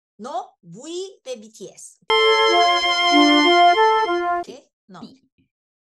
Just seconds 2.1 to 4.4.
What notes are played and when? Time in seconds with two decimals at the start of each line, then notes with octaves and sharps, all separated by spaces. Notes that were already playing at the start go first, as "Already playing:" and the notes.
Already playing: A4 C6
2.18 C#5
2.49 F4
2.81 F4
3.12 D4
3.43 F4
3.74 A4
4.06 F4